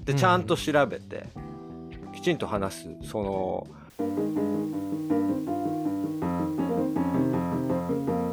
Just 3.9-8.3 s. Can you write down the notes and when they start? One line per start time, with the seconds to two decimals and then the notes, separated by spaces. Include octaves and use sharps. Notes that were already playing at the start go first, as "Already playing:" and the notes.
3.99 G2 A#3
4.17 D#3 G#3
4.36 G2 G#3
4.54 D#3
4.73 G2
4.92 D#3
5.10 G2 A#3
5.29 D#3 C4
5.47 G2 F4
5.65 D#3
5.85 G2
6.04 D#3
6.22 F2
6.39 D#3
6.58 F2 C#4
6.69 A#3
6.77 D#3 C4
6.96 F2 C#4
7.14 C3 D#3
7.33 F2
7.52 C3 D#3
7.69 F2 C4
7.89 C#3 A#3
8.07 F2 A#3